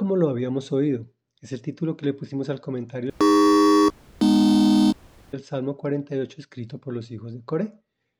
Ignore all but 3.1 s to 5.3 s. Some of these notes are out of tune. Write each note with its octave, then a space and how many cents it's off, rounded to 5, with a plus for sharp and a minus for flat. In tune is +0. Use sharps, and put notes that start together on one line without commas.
D#4 +0 G#4 -35 C#6 +25
G#3 -10 B3 +0 D#4 -25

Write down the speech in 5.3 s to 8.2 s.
del Salmo 48 escrito por los hijos de Coré,